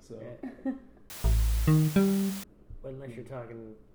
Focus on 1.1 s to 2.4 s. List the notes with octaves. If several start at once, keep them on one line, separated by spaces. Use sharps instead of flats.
A1
D#3
G3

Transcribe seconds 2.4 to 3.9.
Well, unless you're talking